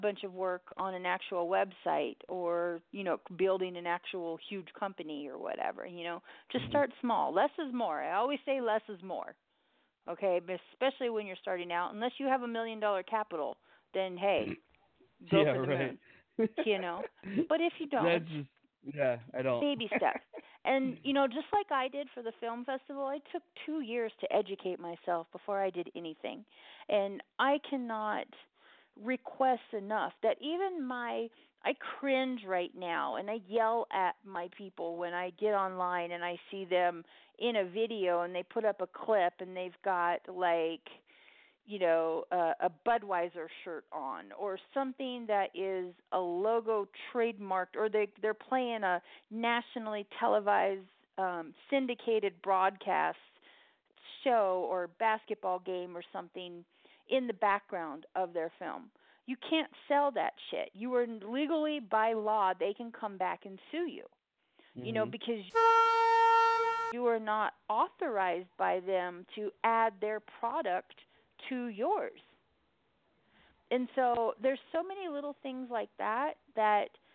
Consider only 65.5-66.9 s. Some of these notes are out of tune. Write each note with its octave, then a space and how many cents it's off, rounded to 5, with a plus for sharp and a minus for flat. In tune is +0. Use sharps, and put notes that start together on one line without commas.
A#4 -35